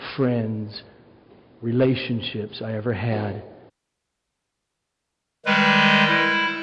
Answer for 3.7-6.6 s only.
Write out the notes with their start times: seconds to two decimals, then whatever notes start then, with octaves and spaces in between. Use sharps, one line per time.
5.46 D#3 G3 G#3 B4
6.08 E4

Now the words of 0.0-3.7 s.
friends, relationships I ever had